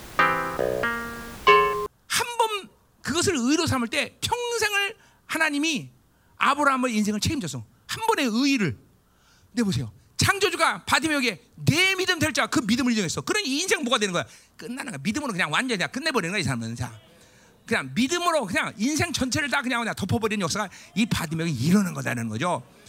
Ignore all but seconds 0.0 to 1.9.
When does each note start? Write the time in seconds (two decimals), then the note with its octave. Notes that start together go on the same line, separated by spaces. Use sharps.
0.19 E3 C4 G4 D#6
0.59 B1
0.83 A#3
1.47 G#4 A4 C#5 F#5 C6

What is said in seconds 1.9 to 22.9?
한 번 그것을 의로 삼을 때 평생을 하나님이 아브라함의 인생을 책임졌어. 한 번의 의를. 네 보세요. 창조주가 바디메에게 내 믿음 될 자 그 믿음을 인정했어. 그런 이 인생 뭐가 되는 거야? 끝나는 거야. 믿음으로 그냥 완전히 그냥 끝내버리는 거야 이 사람은 자. 그냥 믿음으로 그냥 인생 전체를 다 그냥 그냥 덮어버리는 역사가 이 바디메에게 이러는 거다는 거죠.